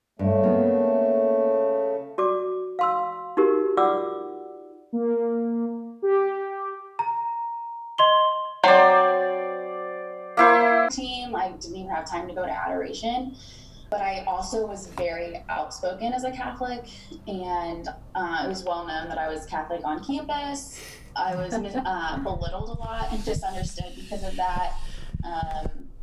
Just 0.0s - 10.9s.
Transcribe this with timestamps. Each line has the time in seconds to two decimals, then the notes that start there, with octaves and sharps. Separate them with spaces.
0.19 G2 C#3 A3
0.43 A#3 B3
2.18 F#4 D5 D6
2.79 F5 C6 E6
3.37 D#4 F#4 G4 A#4
3.77 F4 D5 F#5 D6 E6
4.93 A#3
6.02 G4
6.99 A#5
7.98 D#5 C6 G7
8.64 F#3 C4 C5 D5
10.37 A#3 E4 C5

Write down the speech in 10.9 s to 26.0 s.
team. I didn't even have time to go to adoration but I also was very outspoken as a Catholic, and uh, it was well known that I was Catholic on campus. I was uh, belittled a lot and misunderstood because of that. Um,